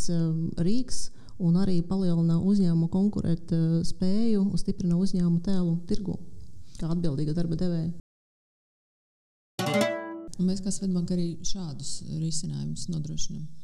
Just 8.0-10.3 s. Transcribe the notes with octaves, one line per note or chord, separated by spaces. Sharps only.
F#3
D3
G#3
E4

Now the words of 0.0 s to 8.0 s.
uh, rīks un arī palielina uzņēmumu konkurēt uh, spēju un stiprina uzņēmumu tēlu tirgu. Kā atbildīga darba devēja.